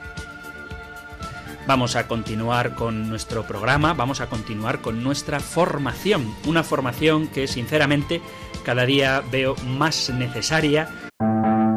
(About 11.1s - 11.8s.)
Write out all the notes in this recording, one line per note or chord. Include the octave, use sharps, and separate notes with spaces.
A2
A2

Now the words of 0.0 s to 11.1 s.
Vamos a continuar con nuestro programa, vamos a continuar con nuestra formación, una formación que sinceramente cada día veo más necesaria